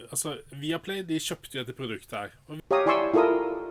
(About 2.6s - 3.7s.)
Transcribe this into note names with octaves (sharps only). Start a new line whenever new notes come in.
G4 C#5 F5 A#5 D#6
E4 D5 G#5 C6 C#6 E6
E4 F4 A4 A#4 D#6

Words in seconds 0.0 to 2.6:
Altså, Viaplay de kjøpte jo dette produktet her og